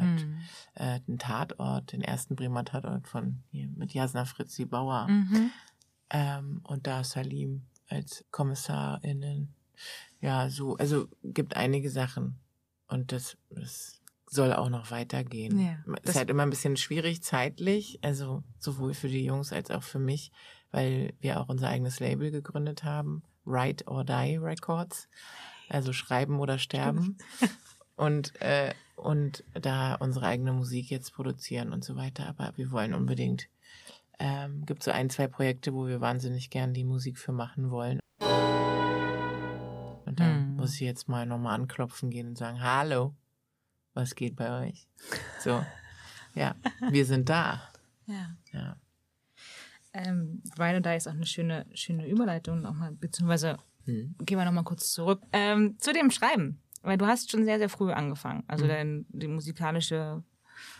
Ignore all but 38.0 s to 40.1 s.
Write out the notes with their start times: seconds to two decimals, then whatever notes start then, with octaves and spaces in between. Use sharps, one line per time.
38.21 B1 G3 G#3 D#4 B4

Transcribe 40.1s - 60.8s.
Und dann hm. muss ich jetzt mal nochmal anklopfen gehen und sagen, hallo, was geht bei euch? So, ja, wir sind da. Ja. Ja. Ähm, Ride or Die ist auch eine schöne, schöne Überleitung nochmal, beziehungsweise hm. Gehen wir nochmal kurz zurück. Ähm, zu dem Schreiben. Weil du hast schon sehr, sehr früh angefangen. Also hm. dein, die musikalische